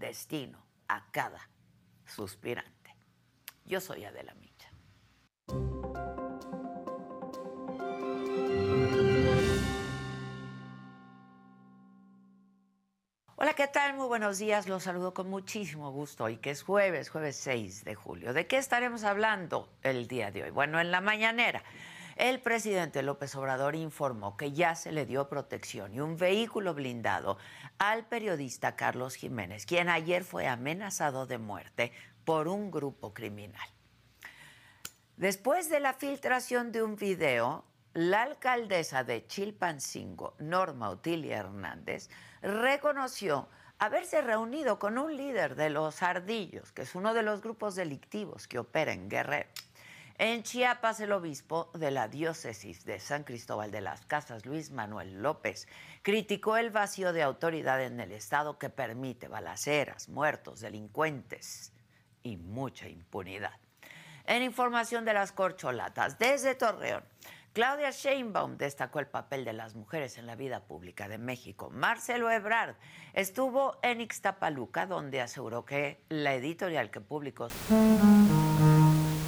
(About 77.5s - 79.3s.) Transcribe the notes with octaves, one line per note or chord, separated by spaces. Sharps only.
A3
G#3
D#3
D#3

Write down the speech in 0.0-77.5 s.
destino a cada suspirante. Yo soy Adela Micha. ¿Qué tal? Muy buenos días. Los saludo con muchísimo gusto hoy que es jueves, jueves 6 de julio. ¿De qué estaremos hablando el día de hoy? Bueno, en la mañanera, el presidente López Obrador informó que ya se le dio protección y un vehículo blindado al periodista Carlos Jiménez, quien ayer fue amenazado de muerte por un grupo criminal. Después de la filtración de un video, la alcaldesa de Chilpancingo, Norma Otilia Hernández, reconoció haberse reunido con un líder de los Ardillos, que es uno de los grupos delictivos que opera en Guerrero. En Chiapas, el obispo de la diócesis de San Cristóbal de las Casas, Luis Manuel López, criticó el vacío de autoridad en el Estado que permite balaceras, muertos, delincuentes y mucha impunidad. En información de las corcholatas, desde Torreón, Claudia Sheinbaum destacó el papel de las mujeres en la vida pública de México. Marcelo Ebrard estuvo en Ixtapaluca, donde aseguró que la editorial que publicó